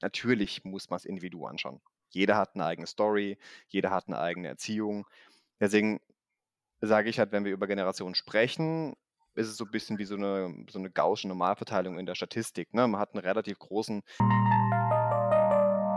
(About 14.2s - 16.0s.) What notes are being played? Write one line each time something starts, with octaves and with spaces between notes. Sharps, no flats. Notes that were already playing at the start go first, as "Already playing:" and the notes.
Already playing: A#2 G3 A#5 C6
A#5
A#5
A5
F5
D#5
D5
D#5
D5